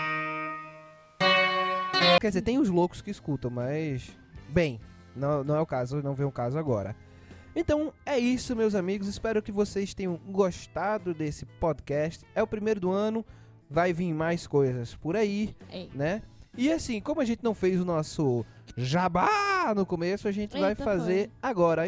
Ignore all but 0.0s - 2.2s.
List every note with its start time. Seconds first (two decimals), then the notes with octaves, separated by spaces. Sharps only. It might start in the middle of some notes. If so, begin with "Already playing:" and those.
Already playing: D#3 D#4
1.20 F#3 F#4
1.93 F#4
2.01 F3 F4